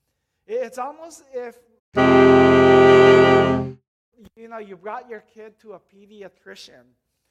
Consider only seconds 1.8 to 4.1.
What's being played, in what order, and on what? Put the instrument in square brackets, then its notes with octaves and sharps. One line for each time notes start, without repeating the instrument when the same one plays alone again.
[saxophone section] F2 C3 G#3 G4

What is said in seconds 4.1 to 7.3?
you know you brought your kid to a pediatrician,